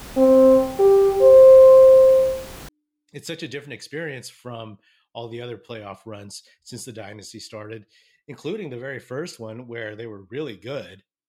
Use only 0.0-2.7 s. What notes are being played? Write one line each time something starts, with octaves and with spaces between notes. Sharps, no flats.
C4
G4
C5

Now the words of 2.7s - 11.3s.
it's such a different experience from all the other playoff runs since the dynasty started, including the very first one where they were really good